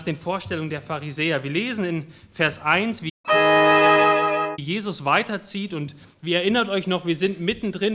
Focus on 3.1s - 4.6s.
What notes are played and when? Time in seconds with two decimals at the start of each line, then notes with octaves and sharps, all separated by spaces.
3.27 D#3 G#4 B4 D#5 G#5 E6